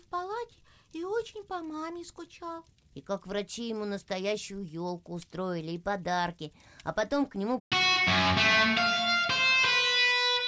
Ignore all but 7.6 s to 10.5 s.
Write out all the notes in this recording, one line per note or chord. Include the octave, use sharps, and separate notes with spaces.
F#4
F#2
A3
F5
C5
B4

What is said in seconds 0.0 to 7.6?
палате и очень по маме скучал. И как врачи ему настоящую елку устроили и подарки, а потом к нему